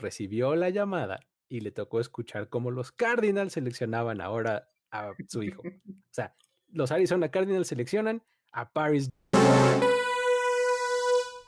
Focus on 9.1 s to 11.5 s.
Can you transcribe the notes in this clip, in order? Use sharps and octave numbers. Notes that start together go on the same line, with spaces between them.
C3 F#3 G#3 C4 C#4 A4
B4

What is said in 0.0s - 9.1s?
recibió la llamada y le tocó escuchar cómo los Cardinals seleccionaban ahora a su hijo. O sea, los Arizona Cardinals seleccionan a Paris